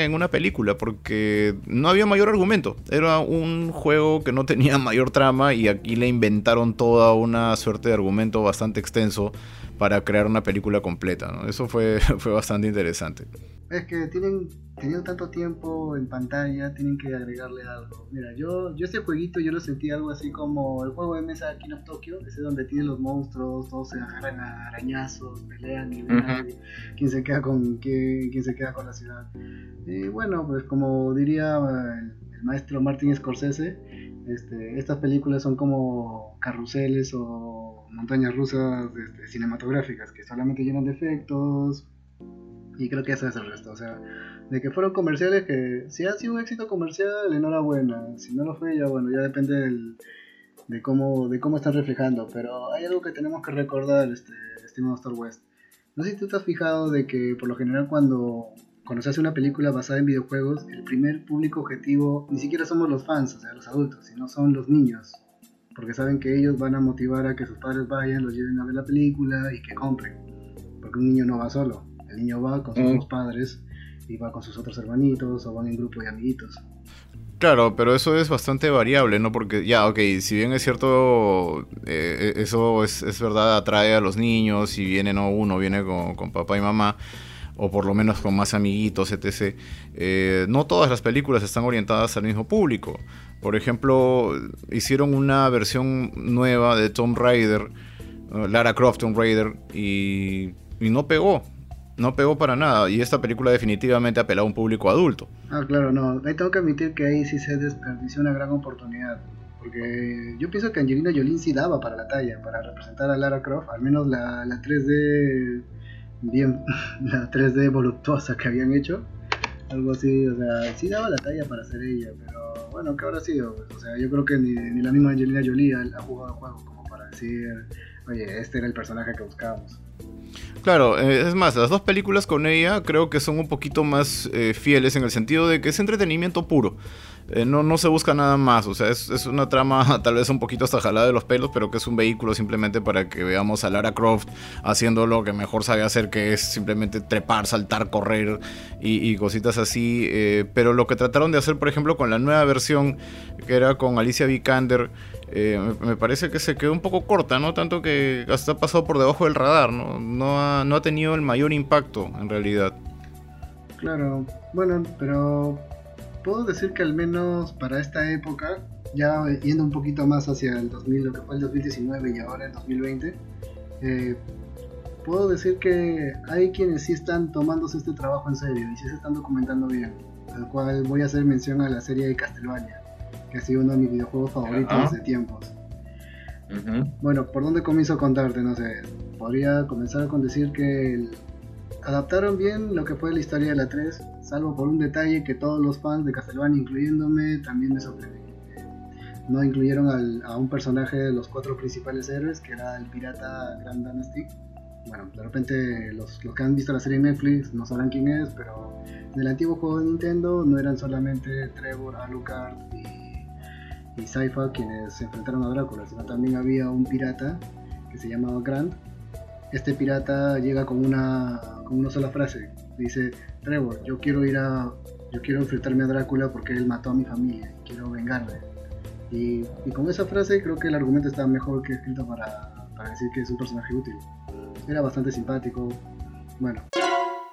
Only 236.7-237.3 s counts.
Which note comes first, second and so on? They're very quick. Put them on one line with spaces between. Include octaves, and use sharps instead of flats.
C#5 F4 F#4 F5 B5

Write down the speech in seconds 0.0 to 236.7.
en una película porque no había mayor argumento. Era un juego que no tenía mayor trama y aquí le inventaron toda una suerte de argumento bastante extenso para crear una película completa. Eso fue, fue bastante interesante. Es que tienen tenido tanto tiempo en pantalla, tienen que agregarle algo. Mira, yo, yo este jueguito yo lo sentí algo así como el juego de mesa King of Tokyo, ese donde tienen los monstruos, todos se agarran a arañazos, pelean y quién se queda con quién, quién se queda con la ciudad. Y bueno, pues como diría el, maestro Martin Scorsese, este, estas películas son como carruseles o montañas rusas este, cinematográficas que solamente llenan de efectos y creo que eso es el resto, o sea, de que fueron comerciales que si ha sido un éxito comercial, enhorabuena, si no lo fue ya bueno, ya depende de cómo de cómo están reflejando, pero hay algo que tenemos que recordar, este estimado Star West. No sé si tú te has fijado de que por lo general cuando cuando se hace una película basada en videojuegos, el primer público objetivo ni siquiera somos los fans, o sea, los adultos, sino son los niños. Porque saben que ellos van a motivar a que sus padres vayan, los lleven a ver la película y que compren. Porque un niño no va solo, el niño va con sus dos padres y va con sus otros hermanitos o van en grupo de amiguitos. Claro, pero eso es bastante variable, ¿no? Porque ya, ok, si bien es cierto, eh, eso es, es, verdad, atrae a los niños, si viene no uno, viene con, con papá y mamá, o por lo menos con más amiguitos, etc. Eh, no todas las películas están orientadas al mismo público. Por ejemplo, hicieron una versión nueva de Tomb Raider, uh, Lara Croft Tomb Raider, y, y no pegó no pegó para nada y esta película definitivamente apeló a un público adulto. Ah, claro, no, ahí tengo que admitir que ahí sí se desperdició una gran oportunidad, porque yo pienso que Angelina Jolie sí daba para la talla, para representar a Lara Croft, al menos la 3D bien, la 3D voluptuosa que habían hecho, algo así, o sea, sí daba la talla para ser ella, pero bueno, ¿qué habrá sido? o sea, yo creo que ni, ni la misma Angelina Jolie ha, ha jugado el juego como para decir oye, este era el personaje que buscábamos. Claro, eh, es más, las dos películas con ella creo que son un poquito más eh, fieles en el sentido de que es entretenimiento puro. Eh, no, no se busca nada más, o sea, es, es, una trama tal vez un poquito hasta jalada de los pelos, pero que es un vehículo simplemente para que veamos a Lara Croft haciendo lo que mejor sabe hacer, que es simplemente trepar, saltar, correr y, cositas así. Eh, pero lo que trataron de hacer, por ejemplo, con la nueva versión, que era con Alicia Vikander, eh, me, parece que se quedó un poco corta, ¿no? Tanto que hasta ha pasado por debajo del radar, ¿no? No no ha tenido el mayor impacto en realidad. Claro, bueno, pero puedo decir que al menos para esta época, ya yendo un poquito más hacia el 2000, lo que fue el 2019 y ahora el 2020, eh, puedo decir que hay quienes sí están tomándose este trabajo en serio y sí se están documentando bien. Al cual voy a hacer mención a la serie de Castlevania, que ha sido uno de mis videojuegos favoritos de tiempos. Bueno, ¿por dónde comienzo a contarte? No sé. Podría comenzar con decir que el, adaptaron bien lo que fue la historia de la 3, salvo por un detalle que todos los fans de Castlevania, incluyéndome, también me sorprendió. No incluyeron a un personaje de los cuatro principales héroes, que era el pirata Grand Dynasty. Bueno, de repente los, que han visto la serie Netflix no sabrán quién es, pero en el antiguo juego de Nintendo no eran solamente Trevor, Alucard y, y quienes se enfrentaron a Drácula, sino también había un pirata que se llamaba Grant, este pirata llega con una, con una sola frase. Dice, Trevor, yo quiero ir a... Yo quiero enfrentarme a Drácula porque él mató a mi familia y quiero vengarme. Y, con esa frase creo que el argumento está mejor que escrito para, para decir que es un personaje útil. Era bastante simpático. Bueno,